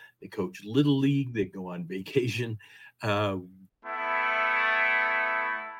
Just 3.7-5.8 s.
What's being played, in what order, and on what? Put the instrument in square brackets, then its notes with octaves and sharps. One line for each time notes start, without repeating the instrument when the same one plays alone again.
[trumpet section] A3 B3 E4